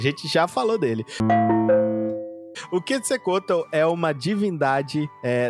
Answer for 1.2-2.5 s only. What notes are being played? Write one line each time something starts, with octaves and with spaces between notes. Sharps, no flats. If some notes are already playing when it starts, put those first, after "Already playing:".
Already playing: A2
F5
E4
C5